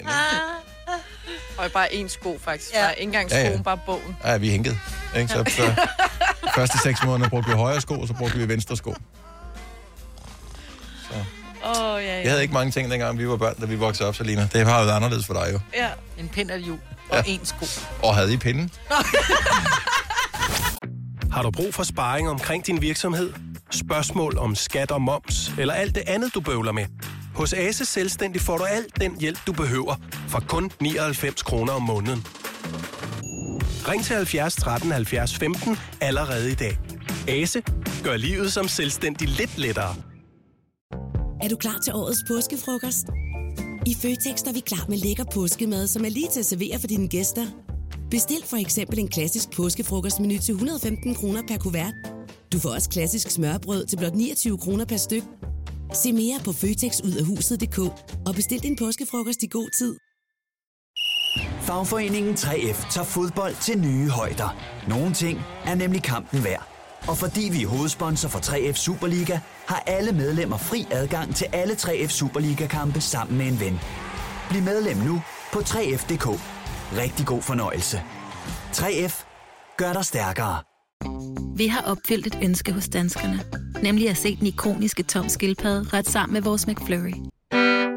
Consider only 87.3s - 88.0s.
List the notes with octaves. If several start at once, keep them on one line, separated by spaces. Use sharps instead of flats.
G3 B3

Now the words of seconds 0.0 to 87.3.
Ikke? Og bare én sko, faktisk. Ja. Bare, ikke engang Ja, skoen, ja. bare bogen. Ja, vi hænkede. Ikke? Så, så første seks måneder brugte vi højre sko, og så brugte vi venstre sko. Åh, oh, ja, ja. Jeg havde ikke mange ting, dengang vi var børn, da vi voksede op, Selina. Det har jo været anderledes for dig jo. Ja. En pind af jul og Ja. en sko. Og havde I pinden? Har du brug for sparring omkring din virksomhed? Spørgsmål om skat og moms, eller alt det andet, du bøvler med? Hos Ase Selvstændig får du alt den hjælp, du behøver, for kun 99 kroner om måneden. Ring til 70 13 70 15 allerede i dag. Ase gør livet som selvstændig lidt lettere. Er du klar til årets påskefrokost? I Føtex er vi klar med lækker påskemad, som er lige til at servere for dine gæster. Bestil for eksempel en klassisk påskefrokostmenu til 115 kroner per kuvert. Du får også klassisk smørbrød til blot 29 kroner per styk. Se mere på føtexudafhuset.dk og bestil din påskefrokost i god tid. Fagforeningen 3F tager fodbold til nye højder. Nogle ting er nemlig kampen værd. Og fordi vi er hovedsponsor for 3F Superliga, har alle medlemmer fri adgang til alle 3F Superliga-kampe sammen med en ven. Bliv medlem nu på 3F.dk. Rigtig god fornøjelse. 3F gør dig stærkere. Vi har opfyldt et ønske hos danskerne. Nemlig at se den ikoniske tom skildpadde ret sammen med vores McFlurry.